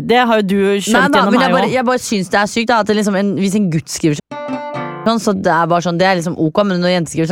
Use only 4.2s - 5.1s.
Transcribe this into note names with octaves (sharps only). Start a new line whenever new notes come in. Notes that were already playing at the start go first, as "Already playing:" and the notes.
D4
C4
D4
D3 F3 B3 D4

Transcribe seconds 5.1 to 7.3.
sånn, så det er bare sånn Det er liksom ok, men når en jente skriver